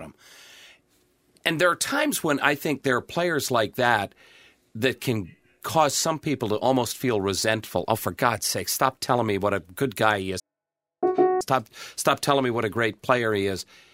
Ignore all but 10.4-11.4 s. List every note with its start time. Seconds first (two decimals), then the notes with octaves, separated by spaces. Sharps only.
11.03 F#4
11.18 F#4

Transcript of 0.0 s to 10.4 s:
him. And there are times when I think there are players like that that can cause some people to almost feel resentful. Oh, for God's sake, stop telling me what a good guy he is.